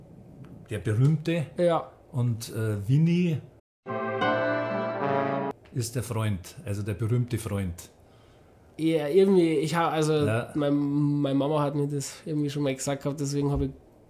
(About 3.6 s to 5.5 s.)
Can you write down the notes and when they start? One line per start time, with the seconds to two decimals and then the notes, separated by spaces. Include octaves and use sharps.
3.86 A2 G4 C5
4.21 A#2 D4 E4 C5 F#5
4.64 A2 G3
5.01 C#3 A3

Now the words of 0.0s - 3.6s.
der Berühmte Ja, und äh, Winnie